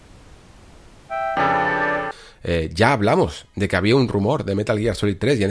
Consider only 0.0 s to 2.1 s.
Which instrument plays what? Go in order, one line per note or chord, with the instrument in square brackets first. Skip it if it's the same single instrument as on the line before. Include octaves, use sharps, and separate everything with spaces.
[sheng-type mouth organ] E5 G5
[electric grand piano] F2 C#3 [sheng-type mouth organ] D4 B4 D5 [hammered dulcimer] G4 A4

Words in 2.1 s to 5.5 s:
eh, ya hablamos de que había un rumor de Metal Gear Solid 3 y en